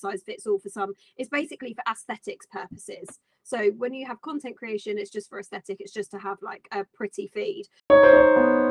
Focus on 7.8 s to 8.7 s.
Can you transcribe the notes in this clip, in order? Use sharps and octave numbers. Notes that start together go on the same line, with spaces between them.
D#4 C#5
C5
D#4 C#5
B3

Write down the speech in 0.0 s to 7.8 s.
size fits all for some. It's basically for aesthetics purposes. So when you have content creation, it's just for aesthetic. It's just to have like a pretty feed,